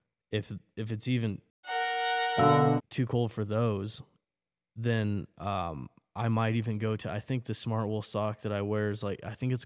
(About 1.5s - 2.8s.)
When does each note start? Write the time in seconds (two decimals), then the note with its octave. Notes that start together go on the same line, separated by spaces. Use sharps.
1.66 A#4 F#5
2.38 B2 D3 F5 E6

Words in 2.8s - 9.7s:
too cold for those, then um, I might even go to. I think the smart wool sock that I wear is like I think it's